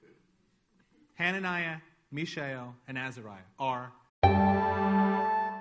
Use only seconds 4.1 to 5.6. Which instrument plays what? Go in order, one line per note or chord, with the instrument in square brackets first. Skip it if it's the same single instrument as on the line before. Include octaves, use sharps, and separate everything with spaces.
[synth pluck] F#2 [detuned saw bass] G3 [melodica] A3 A5 [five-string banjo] G5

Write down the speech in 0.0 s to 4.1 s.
Hananiah, Mishael, and Azariah are